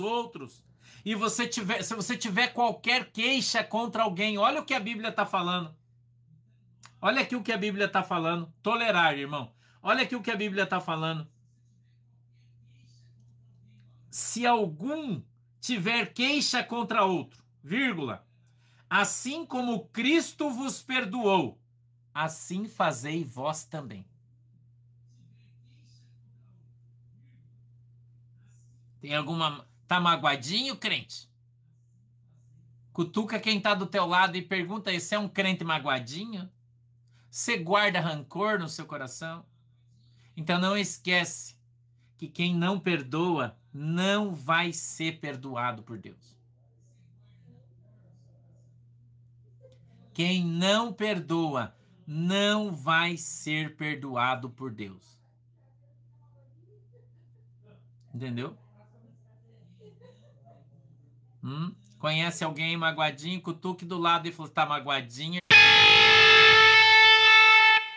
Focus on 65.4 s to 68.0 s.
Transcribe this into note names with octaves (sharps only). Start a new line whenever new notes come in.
A4 G#5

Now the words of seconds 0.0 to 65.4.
outros. E você tiver, se você tiver qualquer queixa contra alguém, olha o que a Bíblia está falando. Olha aqui o que a Bíblia está falando. Tolerar, irmão. Olha aqui o que a Bíblia está falando se algum tiver queixa contra outro, vírgula, assim como Cristo vos perdoou, assim fazei vós também. Tem alguma. Tá magoadinho, crente? Cutuca quem está do teu lado e pergunta você é um crente magoadinho? Você guarda rancor no seu coração? Então não esquece que quem não perdoa não vai ser perdoado por Deus. Quem não perdoa não vai ser perdoado por Deus. Entendeu? Hum? Conhece alguém magoadinho, cutuque do lado e falou: tá magoadinho,